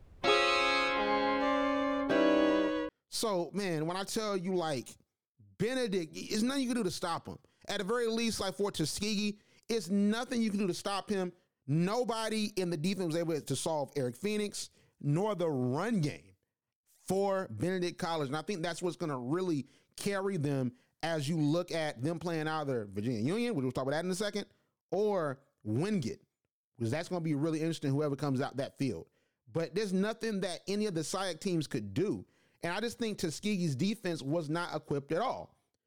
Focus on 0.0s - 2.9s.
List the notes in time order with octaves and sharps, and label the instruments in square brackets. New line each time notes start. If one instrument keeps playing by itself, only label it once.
[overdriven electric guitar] C#4 [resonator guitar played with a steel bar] F4 G#4 [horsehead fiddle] C5 [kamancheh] D#6 E6
[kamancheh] G#3
D5
[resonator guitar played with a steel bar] G3 E4 [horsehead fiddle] D#4 [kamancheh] B4 C#5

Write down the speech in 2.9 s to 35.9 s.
So man, when I tell you like Benedict, it's nothing you can do to stop him. At the very least, like for Tuskegee, it's nothing you can do to stop him. Nobody in the defense was able to solve Eric Phoenix, nor the run game for Benedict College. And I think that's what's going to really carry them as you look at them playing either Virginia Union, which we'll talk about that in a second, or Wingate, because that's going to be really interesting, whoever comes out that field. But there's nothing that any of the SIAC teams could do. And I just think Tuskegee's defense was not equipped at all.